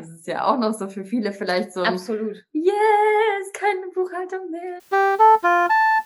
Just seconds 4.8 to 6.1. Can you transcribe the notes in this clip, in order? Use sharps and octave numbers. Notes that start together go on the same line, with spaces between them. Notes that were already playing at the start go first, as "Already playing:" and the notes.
G4
A4
F4
A5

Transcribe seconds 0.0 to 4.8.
Das ist ja auch noch so für viele vielleicht so. Absolut. yes, keine Buchhaltung mehr.